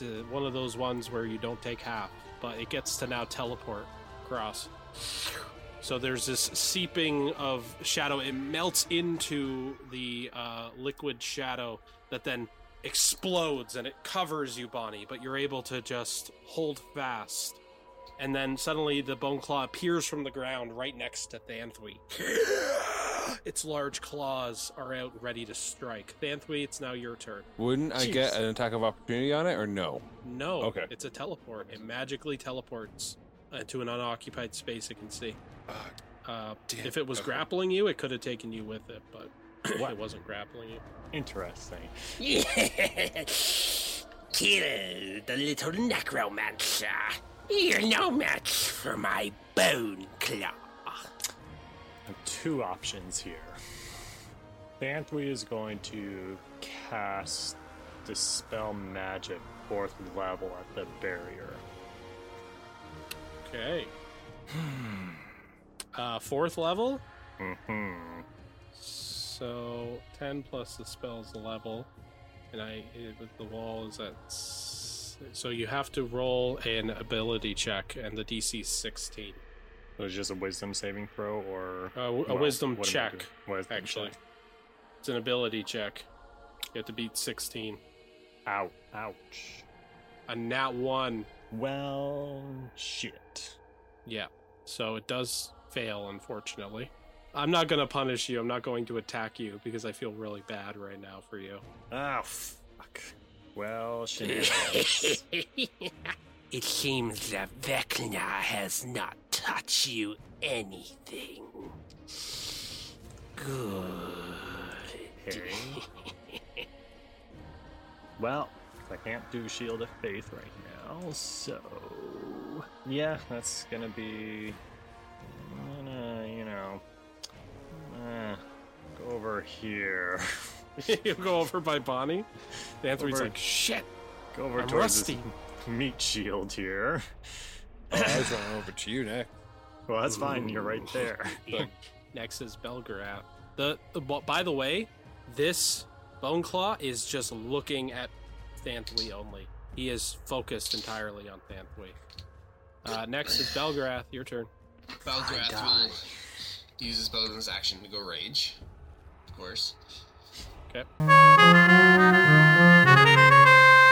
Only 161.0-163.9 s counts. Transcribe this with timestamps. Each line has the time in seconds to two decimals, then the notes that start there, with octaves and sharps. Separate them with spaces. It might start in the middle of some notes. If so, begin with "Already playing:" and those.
Already playing: D#3
161.09 C#5
161.38 F3 G#4
161.53 F4
161.68 F#3 F4
161.98 D#4
162.12 F4
162.27 D#3
162.57 F3
162.86 C#3 F#4
162.96 G#4
163.05 A#4
163.16 C5
163.31 C#5
163.45 C5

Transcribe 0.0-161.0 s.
a, one of those ones where you don't take half, but it gets to now teleport across. So there's this seeping of shadow. It melts into the uh, liquid shadow that then explodes and it covers you, Bonnie. But you're able to just hold fast. And then suddenly the bone claw appears from the ground right next to Thanthwe. its large claws are out ready to strike. Thanthwe, it's now your turn. Wouldn't I get an attack of opportunity on it or no? No, Okay. it's a teleport. It magically teleports into an unoccupied space it can see. Uh, if it was Okay. grappling you, it could have taken you with it, but it wasn't grappling you. Interesting. Kill the little necromancer. You're no match for my bone claw. Two options here. Thanthwe is going to cast Dispel Magic fourth level at the barrier. Okay. uh, fourth level. hmm So ten plus the spell's level, and I it, with the wall is at. s- So you have to roll an ability check, and the DC is sixteen. It was just a wisdom saving throw or Uh, a well, wisdom what am I check. Wisdom actually. check. It's an ability check. You have to beat sixteen. Ow. Ouch. A nat one. Well, shit. Yeah. So it does fail, unfortunately. I'm not going to punish you. I'm not going to attack you because I feel really bad right now for you. Ah, fuck. Well, shenanigans. It seems that Vecna has not taught you anything. Good. Harry. well, I can't do Shield of Faith right now, so yeah, that's gonna be, I'm gonna, you know, uh, go over here. you go over by Bonnie. The Anthony's Over- like, shit. Go over I'm towards rusty. this meat shield here. Oh, I was running over to you next. Well, that's fine. You're right there. Next is Belgrath. The, the by the way, this Bone Claw is just looking at Thanthwe only. He is focused entirely on Thanthwe. Uh, next is Belgrath. Your turn. Belgrath will use his bonus action to go rage, of course, Okay.